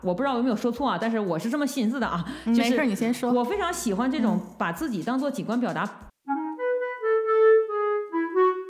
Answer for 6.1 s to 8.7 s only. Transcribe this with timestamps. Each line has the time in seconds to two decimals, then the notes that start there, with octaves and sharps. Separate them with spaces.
6.27 C#4
6.35 D#4
6.57 B4
6.79 B4
7.01 A4
7.24 A4
7.68 G#4
8.11 E4
8.34 F#4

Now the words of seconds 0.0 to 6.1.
我不知道有没有说错啊，但是我是这么寻思的啊，就嗯没事，是你先说。我非常喜欢这种把自己当做景观表达。